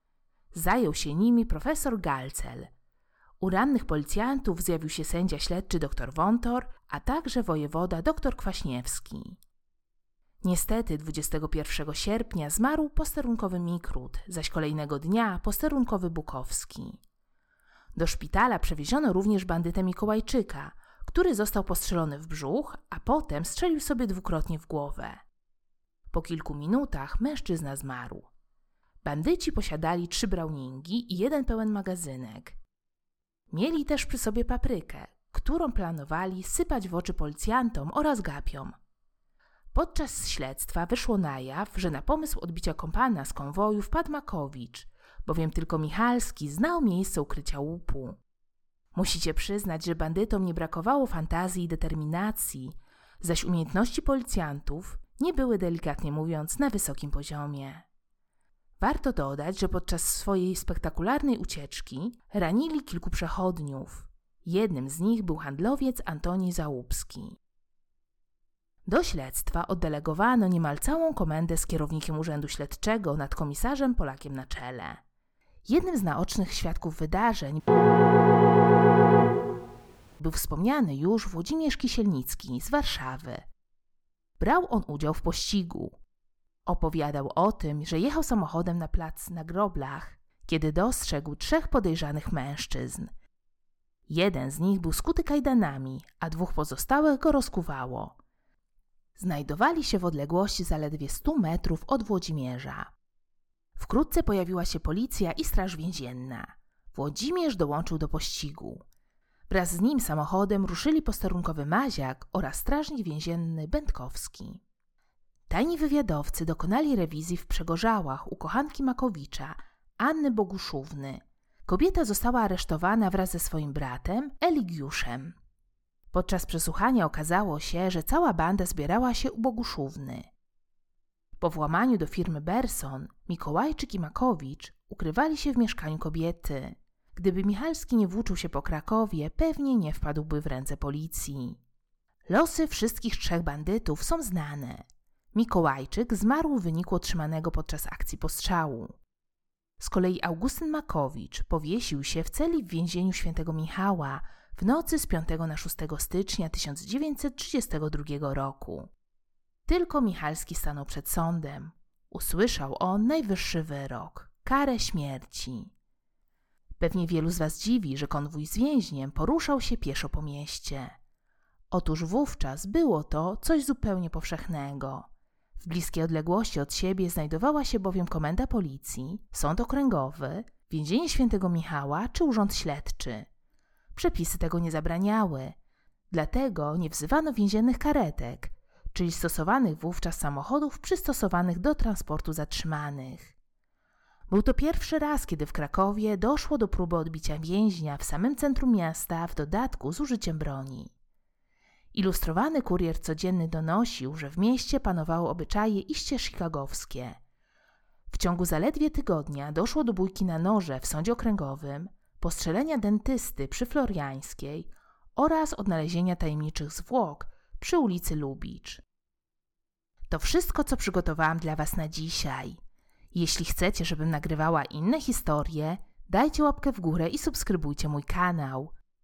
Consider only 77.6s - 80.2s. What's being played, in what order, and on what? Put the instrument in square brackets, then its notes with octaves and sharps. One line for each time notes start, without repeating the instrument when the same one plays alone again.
[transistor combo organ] A#2 F3 F#4 G#4 B4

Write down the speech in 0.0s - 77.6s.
Zajął się nimi profesor Galcel. U rannych policjantów zjawił się sędzia śledczy dr Wontor, a także wojewoda dr Kwaśniewski. Niestety 21 sierpnia zmarł posterunkowy Mikrut, zaś kolejnego dnia posterunkowy Bukowski. Do szpitala przewieziono również bandytę Mikołajczyka, który został postrzelony w brzuch, a potem strzelił sobie dwukrotnie w głowę. Po kilku minutach mężczyzna zmarł. Bandyci posiadali trzy browningi i jeden pełen magazynek. Mieli też przy sobie paprykę, którą planowali sypać w oczy policjantom oraz gapiom. Podczas śledztwa wyszło na jaw, że na pomysł odbicia kompana z konwoju wpadł Makowicz, bowiem tylko Michalski znał miejsce ukrycia łupu. Musicie przyznać, że bandytom nie brakowało fantazji i determinacji, zaś umiejętności policjantów nie były delikatnie mówiąc na wysokim poziomie. Warto dodać, że podczas swojej spektakularnej ucieczki ranili kilku przechodniów. Jednym z nich był handlowiec Antoni Załupski. Do śledztwa oddelegowano niemal całą komendę z kierownikiem Urzędu Śledczego nad komisarzem Polakiem na czele. Jednym z naocznych świadków wydarzeń